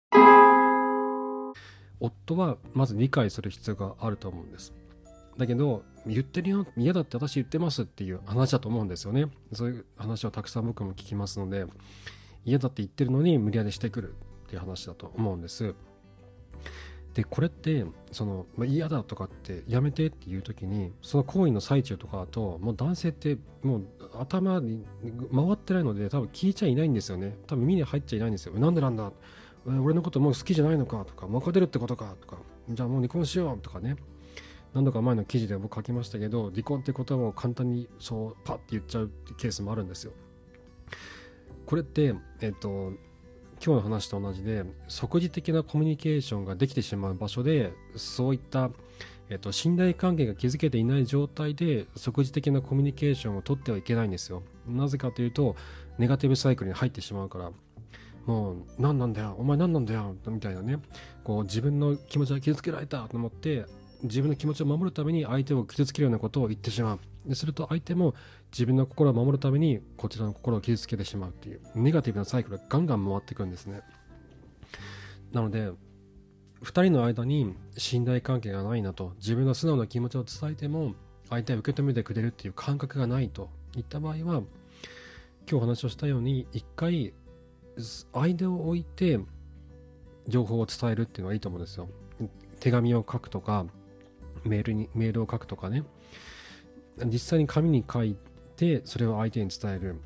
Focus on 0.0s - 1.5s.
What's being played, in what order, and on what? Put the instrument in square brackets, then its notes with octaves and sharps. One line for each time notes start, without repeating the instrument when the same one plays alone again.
[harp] C4 G#4 B5